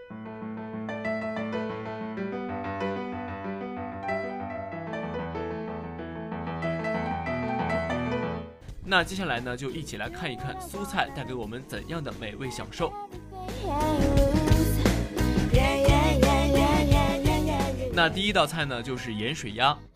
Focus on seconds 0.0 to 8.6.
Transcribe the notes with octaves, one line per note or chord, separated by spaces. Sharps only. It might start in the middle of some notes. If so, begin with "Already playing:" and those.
Already playing: B4
A2
A3
A2
A3
A2
A3 D5
A2 E5
A3 E5
A2 D5
A3 B4
A2
A3
A2
G3
B3
G2
G2
G3 B4
B3
G2
G2
G3
B3
G2
G2
G5
G3 E5
B3
G5
G2
E5
G2
E3 E5
A3
D5
E2
E2 B4
E3 A4
A3
E2
E2
E3
A3
E2
E2
E3 E5
A3 E5
E2
G5
E2
B2 E5
A3
G5
E2
E5
E2
B2 D5
A3
B4
E2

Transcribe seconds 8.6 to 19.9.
那接下来呢，就一起来看一看苏菜带给我们怎样的美味享受。那第一道菜呢，就是盐水鸭。